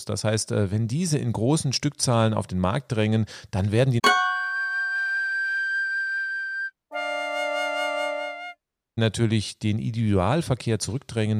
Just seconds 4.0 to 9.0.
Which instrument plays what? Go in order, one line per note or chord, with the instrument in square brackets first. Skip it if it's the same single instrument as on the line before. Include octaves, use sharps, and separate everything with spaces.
[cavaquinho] F#5 C#6 [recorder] G6
[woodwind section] D4 D5 D#5 F5